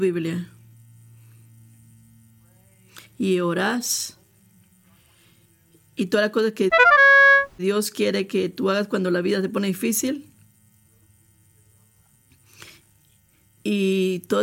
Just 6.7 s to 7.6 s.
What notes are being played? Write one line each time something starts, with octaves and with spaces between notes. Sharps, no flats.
E5
B4
F5
D5
C#5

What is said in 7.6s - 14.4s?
Dios quiere que tú hagas cuando la vida se pone difícil, y todo